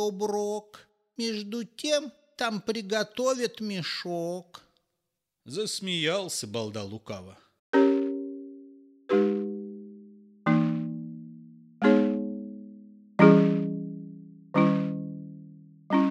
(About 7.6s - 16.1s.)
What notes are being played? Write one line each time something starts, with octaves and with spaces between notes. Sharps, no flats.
C#4 G4 A#4 C#5
G#3 D#4 G4 B4
E3 A#3 D#4
G#3 B3 D#4 G#4 C#5
E3 G3 C#4 E4 G#4
D#3 G3 C#4 E4
G3 C#4 E4